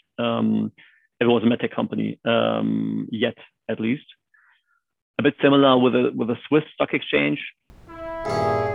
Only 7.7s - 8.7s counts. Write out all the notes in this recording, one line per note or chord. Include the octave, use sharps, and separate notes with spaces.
E4
G2 A#2 C#4 G#4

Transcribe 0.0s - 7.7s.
Um, it was a medtech company um, yet, at least. A bit similar with a with a Swiss stock exchange.